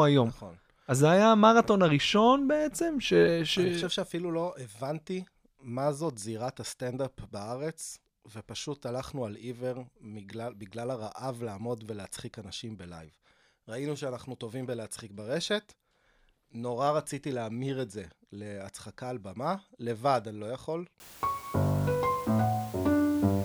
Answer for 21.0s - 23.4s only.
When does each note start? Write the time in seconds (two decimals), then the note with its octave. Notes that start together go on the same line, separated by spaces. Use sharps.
21.23 C#6
21.54 G1
21.87 B4
22.03 C6
22.27 A2
22.39 F#5
22.74 F#2
22.85 D4
23.22 G2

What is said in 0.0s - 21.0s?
היום. נכון. אז זה היה המרתון הראשון בעצם, ש... ש... אני חושב שאפילו לא הבנתי מה זאת זירת הסטנדאפ בארץ, ופשוט הלכנו על עיוור בגלל, בגלל הרעב לעמוד ולהצחיק אנשים בלייב. ראינו שאנחנו טובים בלהצחיק ברשת, נורא רציתי להמיר את זה להצחקה על במה, לבד אני לא יכול,